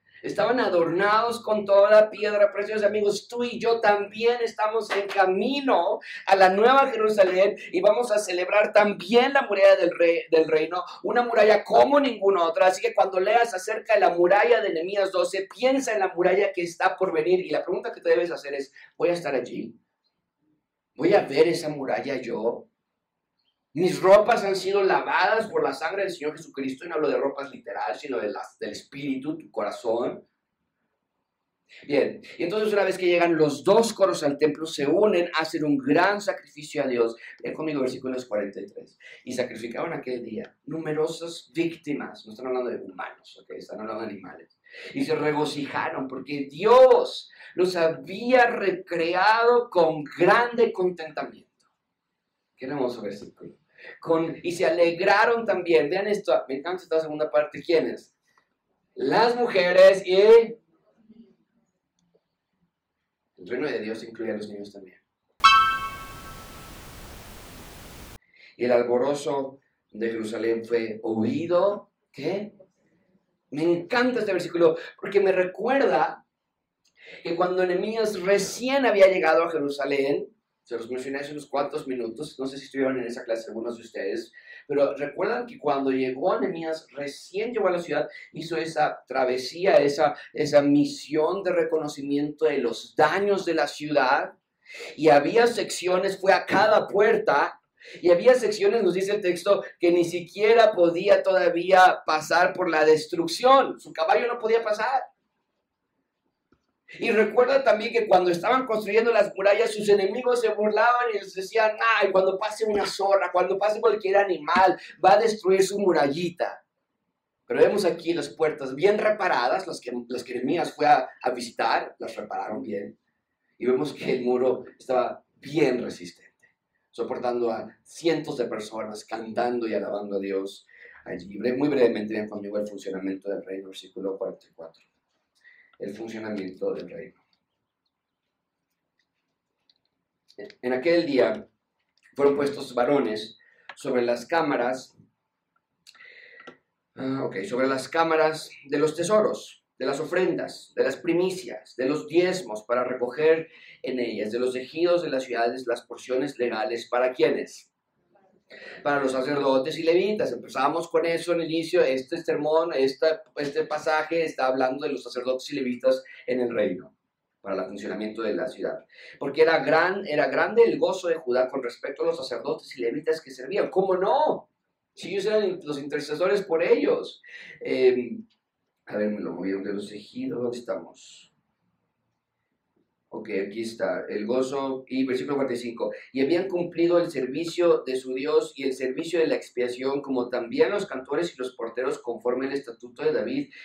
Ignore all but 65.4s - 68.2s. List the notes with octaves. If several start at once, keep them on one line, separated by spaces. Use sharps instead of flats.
C#6 E6 G6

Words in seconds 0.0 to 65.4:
Estaban adornados con toda piedra preciosa. Amigos, tú y yo también estamos en camino a la nueva Jerusalén y vamos a celebrar también la muralla del, rey, del reino, una muralla como ninguna otra. Así que cuando leas acerca de la muralla de Nehemías 12, piensa en la muralla que está por venir y la pregunta que te debes hacer es, ¿voy a estar allí? ¿Voy a ver esa muralla yo? Mis ropas han sido lavadas por la sangre del Señor Jesucristo, y no hablo de ropas literal, sino de las, del espíritu, tu corazón. Bien, y entonces una vez que llegan los dos coros al templo, se unen a hacer un gran sacrificio a Dios. Ven conmigo versículos 43. Y sacrificaban aquel día numerosas víctimas, no están hablando de humanos, ¿ok? están hablando de animales. Y se regocijaron porque Dios los había recreado con grande contentamiento. Qué hermoso versículo y se alegraron también. Vean esto, me encanta esta segunda parte. ¿Quiénes? Las mujeres y el reino de Dios incluye a los niños también.